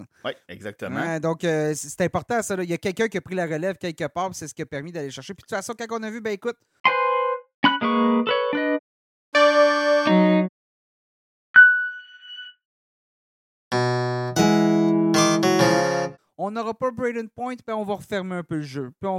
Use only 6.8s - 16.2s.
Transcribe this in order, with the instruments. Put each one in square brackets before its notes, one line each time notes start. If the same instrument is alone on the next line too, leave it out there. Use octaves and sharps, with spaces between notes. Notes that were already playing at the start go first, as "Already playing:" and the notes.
[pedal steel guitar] B4 C5 G#5 C6
C#4 B5 F#6
G#3 A#3 G#4 B4 C#6
A4 B4 C#5
D4 B4 D#5
[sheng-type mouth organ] D4 C#6 G6 [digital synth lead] D5
[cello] F#3 [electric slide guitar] D#4
[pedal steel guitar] F#6
[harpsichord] B2
[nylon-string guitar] E3 G#3 [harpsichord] F#5
[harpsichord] D#3 C6 D6
F#3
C#3 F3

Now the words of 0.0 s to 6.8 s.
Oui, exactement. donc, c'est important, ça. Il y a quelqu'un qui a pris la relève quelque part, c'est ce qui a permis d'aller chercher. Puis, de toute façon, quand on a vu, ben écoute,